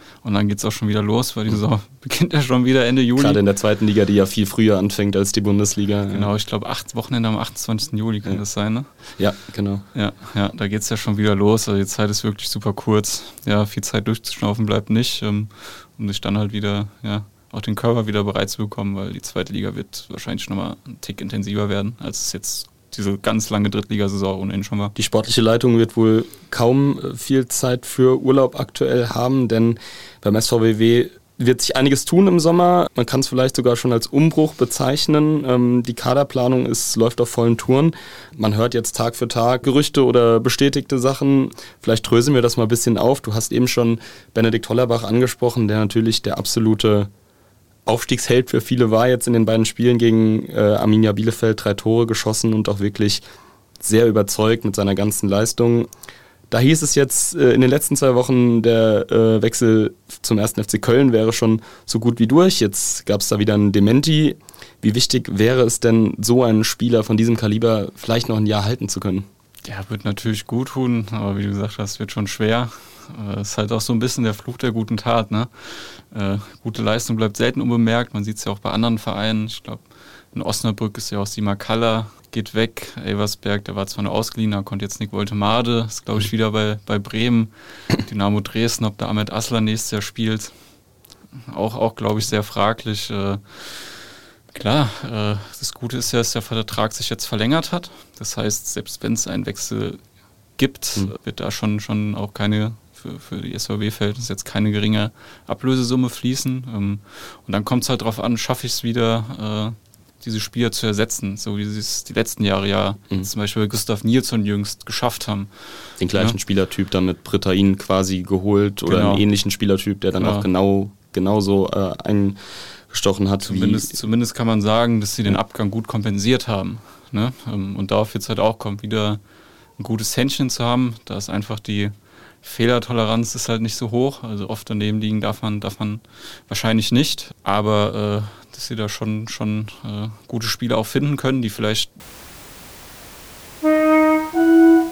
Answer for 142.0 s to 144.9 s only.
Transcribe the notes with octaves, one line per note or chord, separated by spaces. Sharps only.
D#4
E4 F#5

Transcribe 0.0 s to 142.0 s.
und dann geht es auch schon wieder los, weil die Saison beginnt ja schon wieder Ende Juli. Gerade in der zweiten Liga, die ja viel früher anfängt als die Bundesliga. Genau, ich glaube, acht Wochenende am 28. Juli kann ja. das sein, ne? Ja, genau. Ja, ja da geht es ja schon wieder los. Also die Zeit ist wirklich super kurz. Ja, viel Zeit durchzuschnaufen bleibt nicht, ähm, um sich dann halt wieder, ja, auch den Körper wieder bereit zu bekommen, weil die zweite Liga wird wahrscheinlich nochmal ein Tick intensiver werden, als es jetzt diese ganz lange Drittligasaison ohnehin schon war. Die sportliche Leitung wird wohl kaum äh, viel Zeit für Urlaub aktuell haben, denn beim SVWW wird sich einiges tun im Sommer. Man kann es vielleicht sogar schon als Umbruch bezeichnen. Ähm, die Kaderplanung ist, läuft auf vollen Touren. Man hört jetzt Tag für Tag Gerüchte oder bestätigte Sachen. Vielleicht drösen wir das mal ein bisschen auf. Du hast eben schon Benedikt Hollerbach angesprochen, der natürlich der absolute Aufstiegsheld für viele war jetzt in den beiden Spielen gegen äh, Arminia Bielefeld drei Tore geschossen und auch wirklich sehr überzeugt mit seiner ganzen Leistung. Da hieß es jetzt äh, in den letzten zwei Wochen, der äh, Wechsel zum ersten FC Köln wäre schon so gut wie durch. Jetzt gab es da wieder einen Dementi. Wie wichtig wäre es denn, so einen Spieler von diesem Kaliber vielleicht noch ein Jahr halten zu können? Ja, wird natürlich gut tun, aber wie du gesagt hast, wird schon schwer. Äh, ist halt auch so ein bisschen der Fluch der guten Tat. Ne? Äh, gute Leistung bleibt selten unbemerkt. Man sieht es ja auch bei anderen Vereinen. Ich glaube, in Osnabrück ist ja auch Sima Kalla, geht weg. Eversberg, der war zwar nur ausgeliehen, konnte jetzt Nick Woltemade, ist glaube ich wieder bei, bei Bremen. Dynamo Dresden, ob der Ahmed Aslan nächstes Jahr spielt. Auch, auch glaube ich, sehr fraglich. Äh, klar, äh, das Gute ist ja, dass der Vertrag sich jetzt verlängert hat. Das heißt, selbst wenn es einen Wechsel gibt, mhm. wird da schon, schon auch keine für, für die SVW-Verhältnisse jetzt keine geringe Ablösesumme fließen. Ähm, und dann kommt es halt darauf an, schaffe ich es wieder, äh, diese Spieler zu ersetzen, so wie sie es die letzten Jahre ja mhm. zum Beispiel Gustav Nilsson jüngst geschafft haben. Den gleichen ja. Spielertyp dann mit Britain quasi geholt oder genau. einen ähnlichen Spielertyp, der dann ja. auch genau genauso äh, eingestochen hat. Zumindest, zumindest kann man sagen, dass sie den Abgang gut kompensiert haben. Ne? Ähm, und darauf es halt auch kommen, wieder ein gutes Händchen zu haben. Da ist einfach die Fehlertoleranz ist halt nicht so hoch. Also oft daneben liegen darf man, darf man wahrscheinlich nicht. Aber äh, dass sie da schon, schon äh, gute Spieler auch finden können, die vielleicht